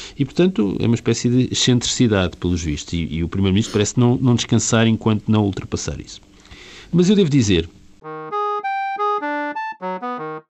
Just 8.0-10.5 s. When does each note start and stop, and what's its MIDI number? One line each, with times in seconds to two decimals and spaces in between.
8.03 8.29 51
8.31 8.59 68
8.64 8.96 79
8.98 9.18 68
9.21 9.51 62
9.55 9.71 81
9.81 9.97 54
10.02 10.18 59
10.18 10.37 51